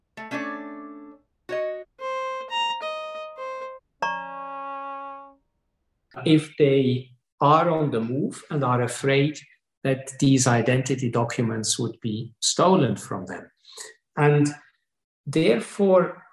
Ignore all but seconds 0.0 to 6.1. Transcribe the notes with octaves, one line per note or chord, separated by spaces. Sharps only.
A3
A3 C#4 D4 C#5 D5
F#4 C#5 D#5
C5
A#5
D#5
C5
C#4 D5 A#5 C#6